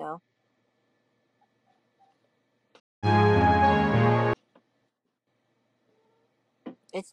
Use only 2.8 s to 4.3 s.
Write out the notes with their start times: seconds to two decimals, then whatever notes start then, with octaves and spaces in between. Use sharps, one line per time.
3.03 G#2 F3 G#3 G#5
3.33 F2 C#3 G#3
3.62 D#2 C#3 G#3 C#5
3.92 A#2 F3 G#3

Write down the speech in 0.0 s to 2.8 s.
know.